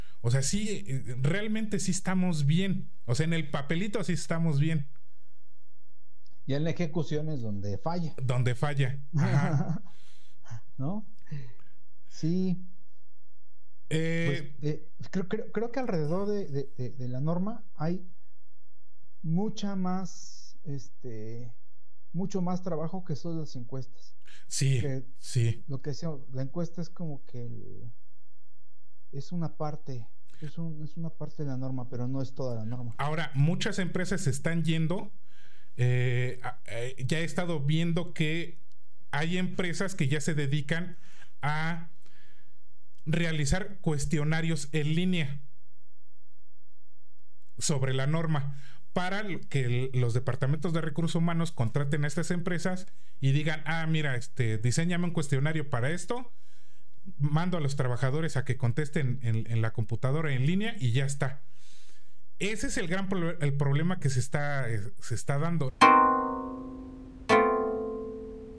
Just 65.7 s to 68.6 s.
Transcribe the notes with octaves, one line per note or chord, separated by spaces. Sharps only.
B3 C4 D#4 F#4 A#4 C5
A3 B3 C4 F4